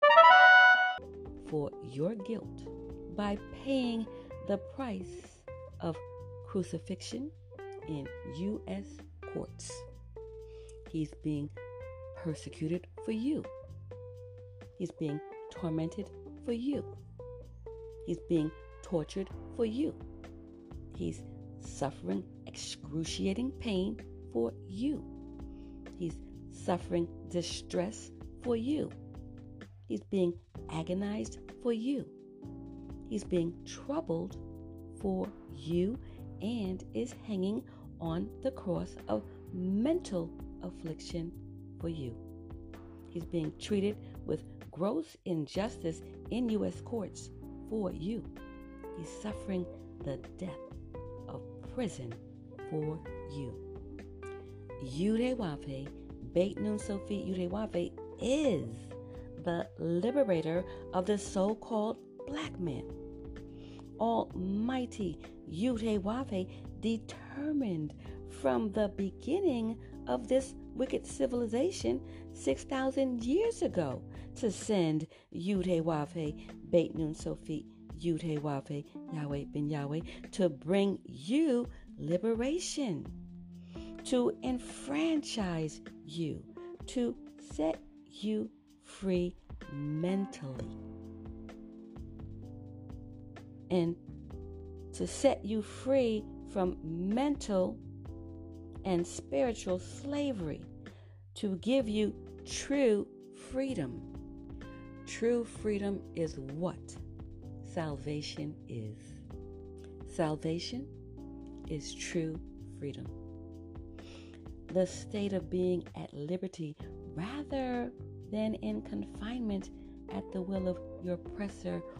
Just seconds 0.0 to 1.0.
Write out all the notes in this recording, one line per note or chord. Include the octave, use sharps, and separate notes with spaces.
D5
A#5
E5
B5
F#5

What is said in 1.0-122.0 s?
for your guilt by paying the price of crucifixion in U.S. courts. He's being persecuted for you. He's being tormented for you. He's being tortured for you. He's suffering excruciating pain for you. He's suffering distress for you. He's being agonized for you. He's being troubled for you and is hanging on the cross of mental affliction for you. He's being treated with gross injustice in U.S. courts for you. He's suffering the death of prison for you. Yudewafe, Beit Nun Sophie Yudewafe, is the liberator of the so called black man. Almighty Yudewafe determined from the beginning of this wicked civilization 6,000 years ago to send Yudhe Wavhe Beit Nun Sophie Yudhe Yahweh Ben Yahweh, to bring you liberation, to enfranchise you, to set you free mentally, and to set you free from mental and spiritual slavery, to give you true freedom. True freedom is what salvation is. Salvation is true freedom. The state of being at liberty rather than in confinement at the will of your oppressor